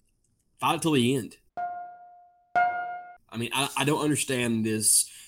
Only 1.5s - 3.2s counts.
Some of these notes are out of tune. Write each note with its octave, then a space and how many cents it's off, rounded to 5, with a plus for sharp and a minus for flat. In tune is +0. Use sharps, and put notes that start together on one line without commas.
F5 +25
F5 +35